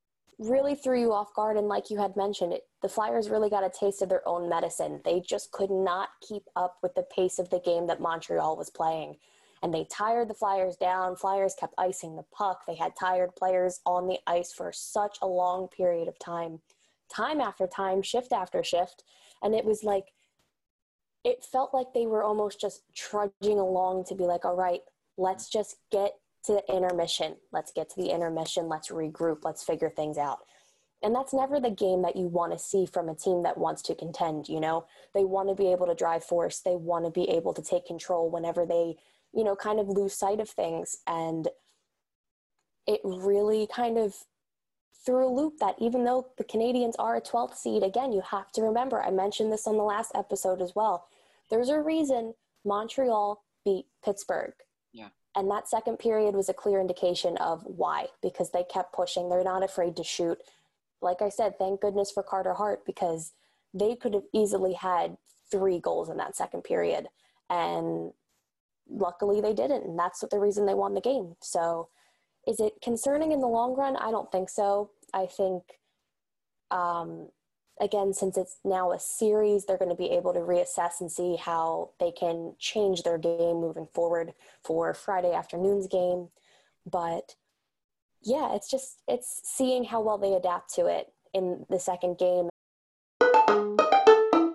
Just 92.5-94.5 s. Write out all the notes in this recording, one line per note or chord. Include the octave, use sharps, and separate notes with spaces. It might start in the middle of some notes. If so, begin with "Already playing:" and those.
B4
A5
G#3
D#5
G5
A4
E4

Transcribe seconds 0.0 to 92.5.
really threw you off guard. And like you had mentioned, it, the Flyers really got a taste of their own medicine. They just could not keep up with the pace of the game that Montreal was playing. And they tired the Flyers down. Flyers kept icing the puck. They had tired players on the ice for such a long period of time, time after time, shift after shift. And it was like, it felt like they were almost just trudging along to be like, all right, let's just get to the intermission. Let's get to the intermission. Let's regroup. Let's figure things out. And that's never the game that you want to see from a team that wants to contend, you know? They want to be able to drive force. They want to be able to take control whenever they, you know, kind of lose sight of things. And it really kind of threw a loop that even though the Canadiens are a 12th seed, again, you have to remember, I mentioned this on the last episode as well. There's a reason Montreal beat Pittsburgh and that second period was a clear indication of why, because they kept pushing. They're not afraid to shoot. Like I said, thank goodness for Carter Hart because they could have easily had three goals in that second period. And luckily they didn't. And that's the reason they won the game. So is it concerning in the long run? I don't think so. I think um, again, since it's now a series, they're going to be able to reassess and see how they can change their game moving forward for Friday afternoon's game. But yeah, it's just it's seeing how well they adapt to it in the second game